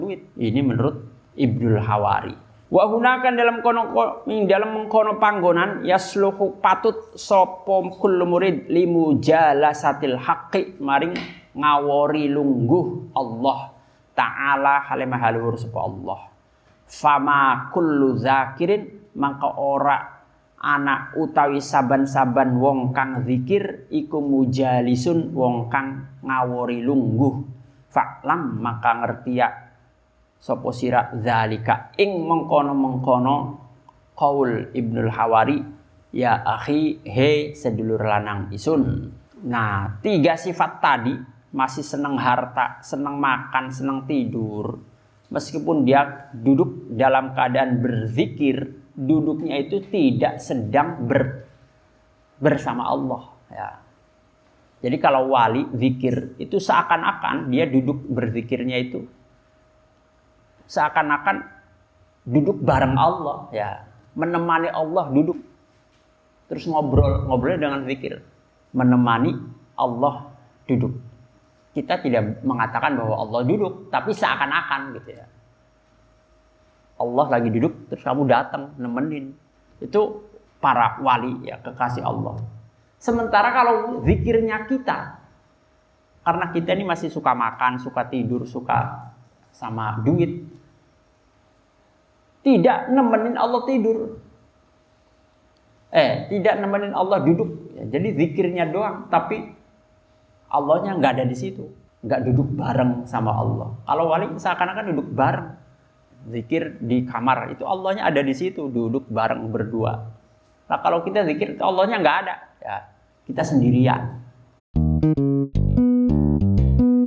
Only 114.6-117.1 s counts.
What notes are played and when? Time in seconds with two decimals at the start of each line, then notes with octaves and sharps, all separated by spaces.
114.76 D#2
115.03 D#3
115.17 C#3
115.55 G1
115.77 B3
116.09 D2
116.41 G2
116.58 C2
116.79 B3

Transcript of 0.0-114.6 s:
duit. Ini menurut Ibnul Hawari. Wa hunakan dalam kono dalam mengkono panggonan yasluhu patut sapa kullu murid limu jalasatil haqqi maring ngawori lungguh Allah taala halimah haluhur sapa Allah. Fama kullu zakirin mangka ora anak utawi saban-saban wong kang zikir iku mujalisun wong kang ngawori lungguh. Faklam maka ngerti ya. Sapa sira zalika? Ing mengkono-mengkono qaul Ibnul Hawari ya akhi he sedulur lanang isun. Nah tiga sifat tadi masih senang harta senang makan senang tidur. Meskipun dia duduk dalam keadaan berzikir duduknya itu tidak sedang ber, bersama Allah ya jadi kalau wali zikir itu seakan-akan dia duduk berzikirnya itu seakan-akan duduk bareng Allah ya menemani Allah duduk terus ngobrol ngobrol dengan zikir menemani Allah duduk. Kita tidak mengatakan bahwa Allah duduk tapi seakan-akan gitu ya. Allah lagi duduk terus kamu datang nemenin. Itu para wali ya kekasih Allah sementara kalau zikirnya kita karena kita ini masih suka makan suka tidur suka sama duit tidak nemenin Allah tidur. Eh, tidak nemenin Allah duduk. Ya, jadi zikirnya doang, tapi Allahnya nggak ada di situ. nggak duduk bareng sama Allah. Kalau wali seakan-akan duduk bareng. Zikir di kamar itu Allahnya ada di situ, duduk bareng berdua. Nah kalau kita zikir Allahnya nggak ada, ya kita sendirian.